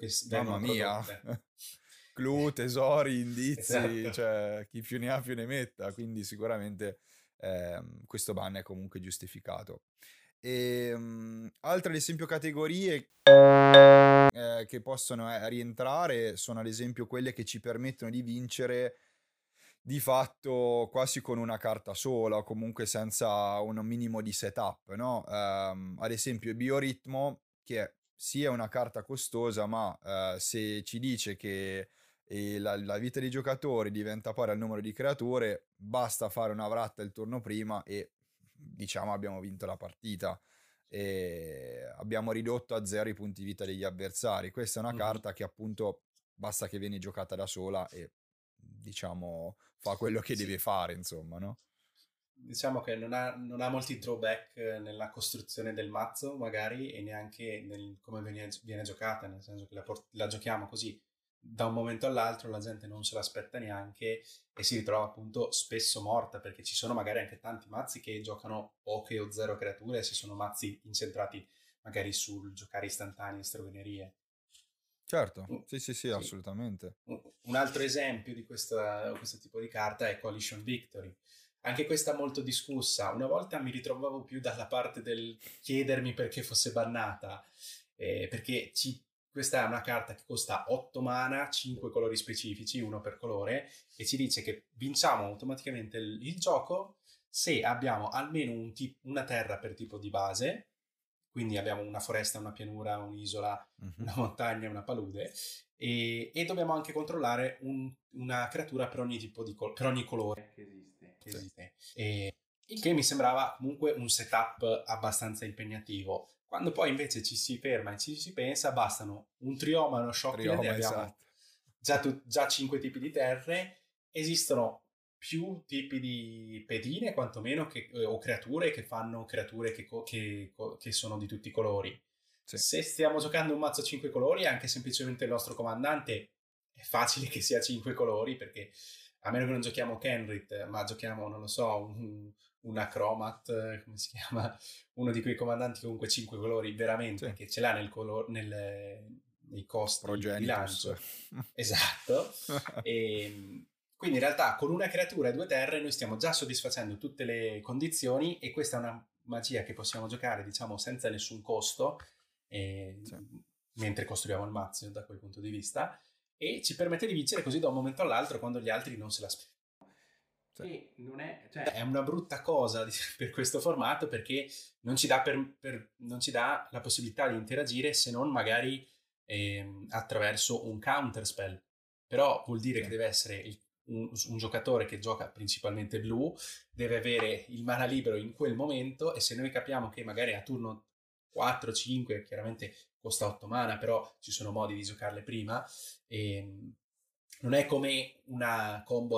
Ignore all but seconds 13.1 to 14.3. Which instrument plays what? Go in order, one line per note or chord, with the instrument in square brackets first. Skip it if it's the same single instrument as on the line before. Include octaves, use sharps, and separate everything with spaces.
[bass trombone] C#3 [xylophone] C#5
[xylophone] C#5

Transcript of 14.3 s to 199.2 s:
eh, che possono eh, rientrare sono ad esempio quelle che ci permettono di vincere di fatto quasi con una carta sola o comunque senza un minimo di setup, no? Um, ad esempio Bioritmo che sia una carta costosa ma uh, se ci dice che eh, la, la, vita dei giocatori diventa pari al numero di creature basta fare una vratta il turno prima e diciamo abbiamo vinto la partita e abbiamo ridotto a zero i punti vita degli avversari. Questa è una mm. carta che appunto basta che viene giocata da sola e diciamo fa quello che sì. deve fare, insomma, no? Diciamo che non ha, non ha, molti drawback nella costruzione del mazzo, magari, e neanche nel come viene, viene giocata, nel senso che la, la giochiamo così da un momento all'altro la gente non se l'aspetta neanche e si ritrova appunto spesso morta perché ci sono magari anche tanti mazzi che giocano poche o zero creature se sono mazzi incentrati magari sul giocare istantanei e strovenerie. Certo, mm. sì, sì, sì, sì, assolutamente. Un altro esempio di questa, questo tipo di carta è Coalition Victory. Anche questa molto discussa. Una volta mi ritrovavo più dalla parte del chiedermi perché fosse bannata, eh, perché ci questa è una carta che costa 8 mana, 5 colori specifici, uno per colore, e ci dice che vinciamo automaticamente il, il gioco se abbiamo almeno un tip, una terra per tipo di base, quindi abbiamo una foresta, una pianura, un'isola, uh-huh. una montagna, una palude, e, e dobbiamo anche controllare un, una creatura per ogni tipo di col- per ogni colore che esiste. Che esiste. E, il che mi sembrava comunque un setup abbastanza impegnativo. Quando poi invece ci si ferma e ci si pensa, bastano un trioma e uno shockland trioma, e abbiamo esatto. già, tu, già cinque tipi di terre. Esistono più tipi di pedine, quantomeno, che, eh, o creature che fanno creature che, che, che sono di tutti i colori. Sì. Se stiamo giocando un mazzo a cinque colori, anche semplicemente il nostro comandante è facile che sia cinque colori, perché a meno che non giochiamo Kenrit, ma giochiamo, non lo so, un, una Chromat, come si chiama? Uno di quei comandanti comunque 5 colori veramente, sì. che ce l'ha nel color, nel, nei costi Progenitus. di lancio. esatto. e, ehm, quindi in realtà con una creatura e due terre noi stiamo già soddisfacendo tutte le condizioni e questa è una magia che possiamo giocare diciamo senza nessun costo eh, sì. mentre costruiamo il mazzo da quel punto di vista e ci permette di vincere così da un momento all'altro quando gli altri non se l'aspettano. Sì. non è, cioè, è una brutta cosa per questo formato perché non ci, dà per, per, non ci dà la possibilità di interagire se non magari ehm, attraverso un counter spell. Però vuol dire Sì. che deve essere il- un, un giocatore che gioca principalmente blu, deve avere il mana libero in quel momento e se noi capiamo che magari a turno 4-5, chiaramente costa 8 mana, però ci sono modi di giocarle prima, ehm, non è come una combo